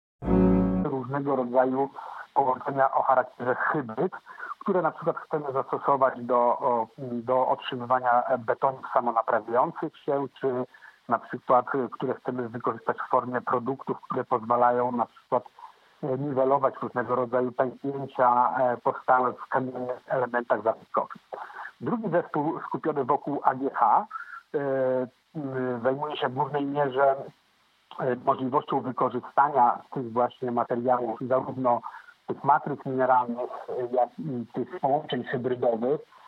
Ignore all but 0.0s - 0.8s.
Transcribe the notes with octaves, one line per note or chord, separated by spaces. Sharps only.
A1 F#3